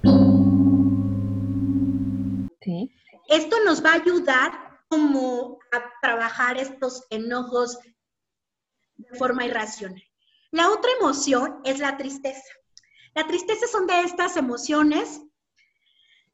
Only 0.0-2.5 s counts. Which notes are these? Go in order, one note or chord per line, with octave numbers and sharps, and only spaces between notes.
G#2 G3 C4 C#4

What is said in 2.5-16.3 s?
Sí. Esto nos va a ayudar como a trabajar estos enojos de forma irracional. La otra emoción es la tristeza. La tristeza son de estas emociones